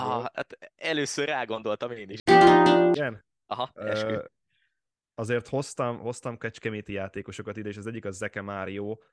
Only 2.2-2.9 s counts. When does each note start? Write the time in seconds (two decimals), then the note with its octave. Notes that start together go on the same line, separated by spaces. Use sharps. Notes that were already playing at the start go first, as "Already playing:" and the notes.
2.27 F3 B3 D4 G4
2.41 F4
2.47 D#4
2.66 D4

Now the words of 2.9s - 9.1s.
Igen? Aha, eskü. Uh, azért hoztam, hoztam kecskeméti játékosokat ide, és az egyik az Zeke Mário,